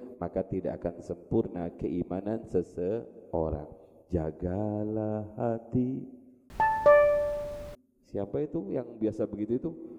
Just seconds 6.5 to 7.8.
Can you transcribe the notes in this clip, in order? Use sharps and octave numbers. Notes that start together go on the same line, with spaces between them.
A5
D5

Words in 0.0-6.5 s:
maka tidak akan sempurna keimanan seseorang. Jagalah hati.